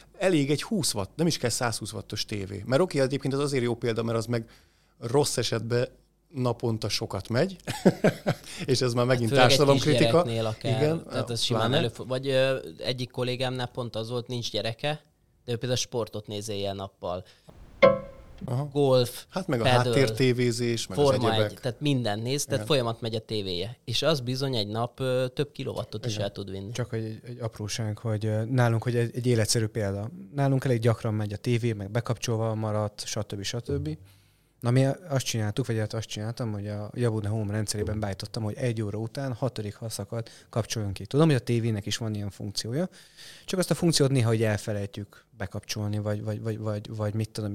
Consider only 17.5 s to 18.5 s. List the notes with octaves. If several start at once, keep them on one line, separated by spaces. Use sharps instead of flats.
E4 C5 C#5 C6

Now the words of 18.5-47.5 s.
Golf, Hát meg a paddle, háttértévézés, meg az Forma egy, egyebek. tehát minden néz, tehát Igen. folyamat megy a tévéje. És az bizony egy nap ö, több kilowattot is el tud vinni. Csak egy, egy apróság, hogy nálunk, hogy egy, egy életszerű példa. Nálunk elég gyakran megy a tévé, meg bekapcsolva maradt, stb. stb. Na mi azt csináltuk, vagy hát azt csináltam, hogy a Jabuna Home rendszerében beállítottam, hogy egy óra után hatodik haszakat kapcsoljon ki. Tudom, hogy a tévének is van ilyen funkciója, csak azt a funkciót néha hogy elfelejtjük bekapcsolni, vagy, vagy, vagy, vagy, vagy mit tudom